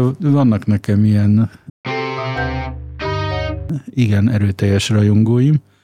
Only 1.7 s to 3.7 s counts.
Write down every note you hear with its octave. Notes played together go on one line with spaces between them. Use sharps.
C3 C4 F#4 A4
B2 E5
D2 B4 G6
G2 D3 D#4 G4 D#5
D2 C#5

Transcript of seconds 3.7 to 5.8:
igen erőteljes rajongóim,